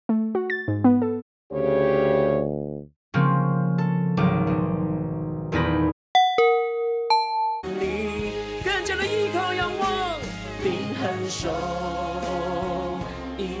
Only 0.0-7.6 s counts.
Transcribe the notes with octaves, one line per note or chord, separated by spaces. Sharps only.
A3
F#4
A6
G#2
B3
A4
D2 C#3 G4 C#5
C#3 F3 A#3 C4 C#4
A4
G#1 C#2 F#3 D6
B1
D#1 E2 D#4 D5 B5 A#6
F#5
A#4
A5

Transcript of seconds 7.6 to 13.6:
立，更加的依靠仰望，定恒手引